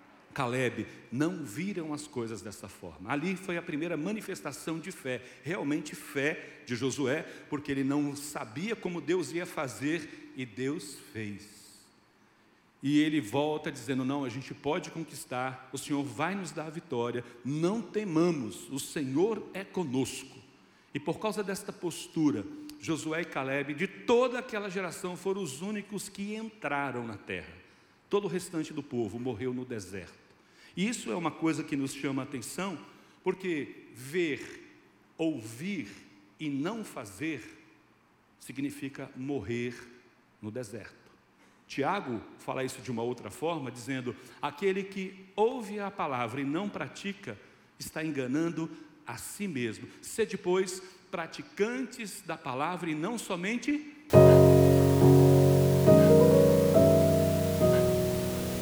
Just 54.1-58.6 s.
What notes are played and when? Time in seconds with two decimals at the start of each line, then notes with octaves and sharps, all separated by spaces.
54.13 F#2 C#3 F#3 D#5
55.01 F#2 C#3 F#3
55.86 F#2 D#3 G#3 D#5
56.10 A#4
56.21 B4
56.31 C#5
56.74 F#2 D#3 G#3 E5
57.60 E2 B2 F#3 D#5